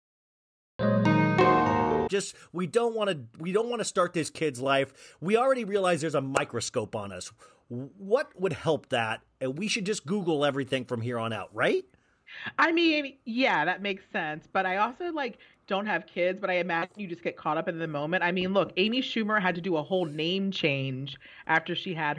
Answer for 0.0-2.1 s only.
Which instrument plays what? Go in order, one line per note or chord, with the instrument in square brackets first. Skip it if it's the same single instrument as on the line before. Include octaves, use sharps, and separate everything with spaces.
[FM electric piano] A#2 F#3 G#3 [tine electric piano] C5 C#5 D#5
[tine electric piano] D#3 [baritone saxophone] D#4 [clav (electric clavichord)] A#5
[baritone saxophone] D#2 [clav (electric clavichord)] F#4 C5 [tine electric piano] C6 C#6
[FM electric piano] G#2 [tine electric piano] A#5
[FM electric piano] G4 A4